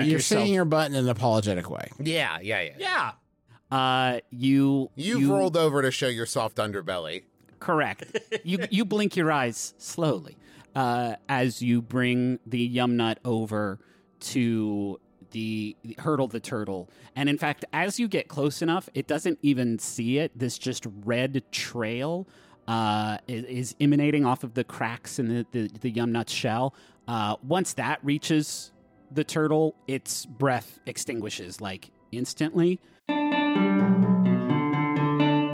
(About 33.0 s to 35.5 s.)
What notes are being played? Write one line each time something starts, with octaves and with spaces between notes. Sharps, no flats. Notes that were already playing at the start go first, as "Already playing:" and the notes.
D4
D4
G3
B1
B1
B2
D3
D3
D3
D4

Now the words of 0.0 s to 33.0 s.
make You're yourself, saying your butt in an apologetic way. Yeah, yeah, yeah. Yeah. uh, you You've you- rolled over to show your soft underbelly. Correct. you you blink your eyes slowly uh, as you bring the yum nut over to the, the hurdle the turtle, and in fact, as you get close enough, it doesn't even see it. This just red trail uh, is, is emanating off of the cracks in the the, the yum nut shell. Uh, once that reaches the turtle, its breath extinguishes like instantly,